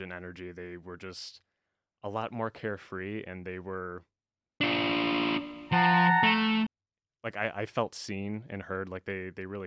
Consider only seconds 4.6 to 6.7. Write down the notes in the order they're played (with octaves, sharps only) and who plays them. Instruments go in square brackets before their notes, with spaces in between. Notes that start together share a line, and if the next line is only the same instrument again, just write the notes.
[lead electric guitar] D4 F4
[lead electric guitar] F3 [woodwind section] F#5 A5 A#5
[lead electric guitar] A3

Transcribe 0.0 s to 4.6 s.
in energy. They were just a lot more carefree, and they were